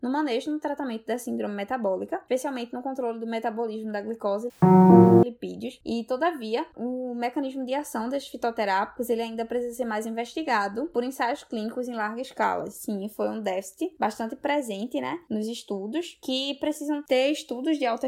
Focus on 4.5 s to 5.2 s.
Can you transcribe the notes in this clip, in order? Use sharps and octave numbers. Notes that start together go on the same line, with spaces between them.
F#3
A#2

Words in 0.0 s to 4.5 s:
no manejo no tratamento da síndrome metabólica, especialmente no controle do metabolismo da glicose e